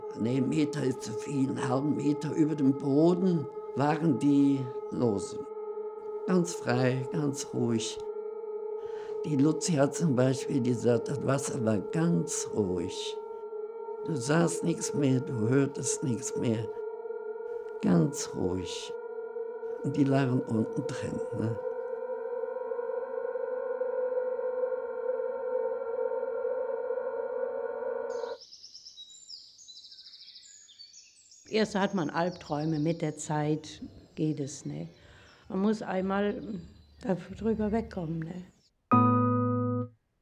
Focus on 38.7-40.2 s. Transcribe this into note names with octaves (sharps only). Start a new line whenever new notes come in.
A2 B3 B4 D#6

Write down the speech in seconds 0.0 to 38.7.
nee, Meter ist zu viel, einen halben Meter über dem Boden waren die los. Ganz frei, ganz ruhig. Die Luzi hat zum Beispiel gesagt, das Wasser war ganz ruhig. Du sahst nichts mehr, du hörtest nichts mehr. Ganz ruhig. Und die lagen unten drin. Ne? Erst hat man Albträume, mit der Zeit geht es. Ne? Man muss einmal darüber wegkommen. Ne?